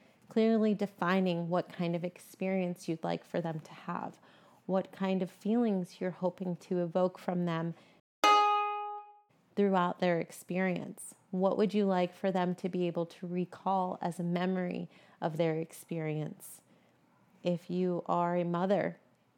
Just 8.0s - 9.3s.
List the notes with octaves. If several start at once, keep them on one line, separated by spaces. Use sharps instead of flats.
G#4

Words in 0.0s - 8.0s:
Clearly defining what kind of experience you'd like for them to have, what kind of feelings you're hoping to evoke from them